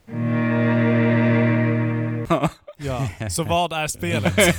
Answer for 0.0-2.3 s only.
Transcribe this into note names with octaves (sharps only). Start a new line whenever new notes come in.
A#2 D#3